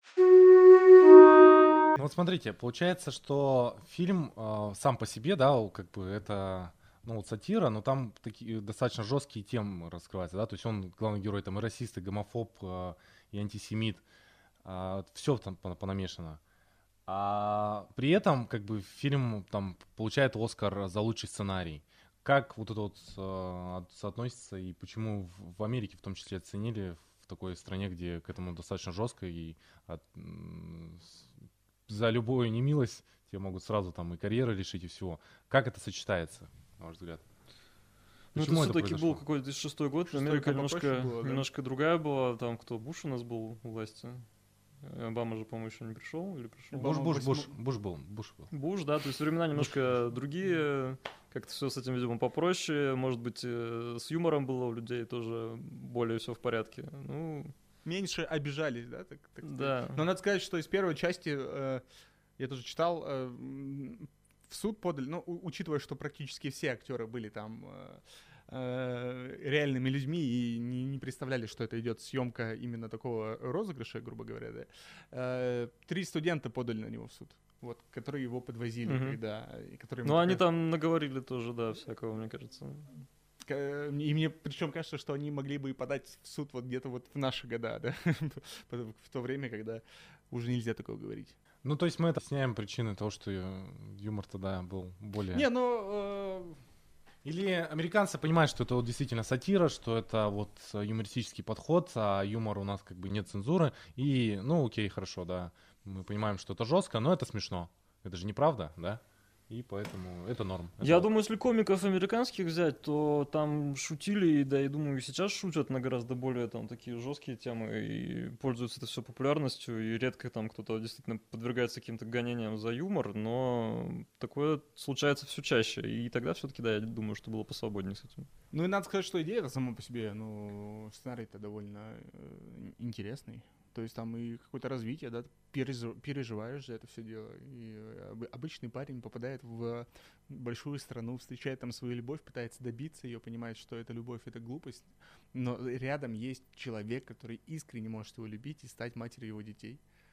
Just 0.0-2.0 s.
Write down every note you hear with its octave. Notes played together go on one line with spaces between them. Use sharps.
F#4
D#4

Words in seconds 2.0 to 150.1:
Ну вот смотрите, получается, что фильм э, сам по себе, да, как бы это ну, вот сатира, но там такие достаточно жесткие темы раскрываются, да, то есть он, главный герой, там, и расист, и гомофоб, э, и антисемит, э, все там понамешано. А при этом, как бы, фильм там получает Оскар за лучший сценарий. Как вот это вот э, соотносится и почему в, в Америке в том числе оценили в такой стране, где к этому достаточно жестко и от, за любую немилость тебе могут сразу там и карьеры лишить и всего. Как это сочетается? На ваш взгляд? Ну, это все-таки был какой-то шестой год, Шестой Америка немножко, было, да? немножко другая была, там кто, Буш у нас был у власти? Обама же, по-моему, еще не пришел или пришел? Буш, Буш, Буш, Буш был, Буш был. Буш, да, то есть времена немножко другие, как-то все с этим, видимо, попроще, может быть, э, с юмором было у людей тоже более все в порядке, ну... Меньше обижались, да? Так, так да. Но надо сказать, что из первой части, э, я тоже читал, э, в суд подали, ну, учитывая, что практически все актеры были там э, э, реальными людьми и не, не представляли, что это идет съемка именно такого розыгрыша, грубо говоря, да, э, три студента подали на него в суд. Вот, которые его подвозили, угу. когда... И которые ну, они там наговорили тоже, да, всякого, мне кажется. И мне причем кажется, что они могли бы и подать в суд вот где-то вот в наши года, да, в то время, когда уже нельзя такого говорить. Ну, то есть мы это сняем причины того, что юмор тогда был более... Не, ну... Э... Или американцы понимают, что это вот действительно сатира, что это вот юмористический подход, а юмор у нас как бы нет цензуры. И, ну, окей, хорошо, да. Мы понимаем, что это жестко, но это смешно. Это же неправда, да? И поэтому это норм. Это Я думаю, если комиков американских взять, то там шутили, да и думаю, сейчас шутят на гораздо более там такие жесткие темы и пользуются это все популярностью, и редко там кто-то действительно подвергается каким-то гонениям за юмор, но такое случается все чаще. И тогда все-таки, да, я думаю, что было посвободнее с этим. Ну и надо сказать, что идея это сама по себе, ну, сценарий-то довольно э, интересный. То есть там и какое-то развитие, да, переживаешь за это все дело. И э, обычный парень попадает в большую страну, встречает там свою любовь, пытается добиться ее, понимает, что эта любовь— это глупость, но рядом есть человек, который искренне может его любить и стать матерью его детей.